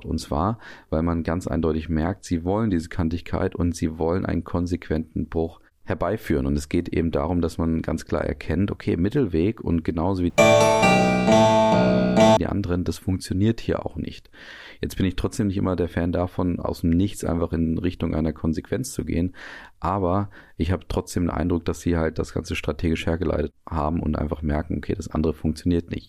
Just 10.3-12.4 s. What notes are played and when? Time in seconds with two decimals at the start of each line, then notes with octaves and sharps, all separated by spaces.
10.38 A2 A3 D5
10.61 A4
10.83 B1 G4
11.27 A2 A3
11.72 B1
12.17 A2 A3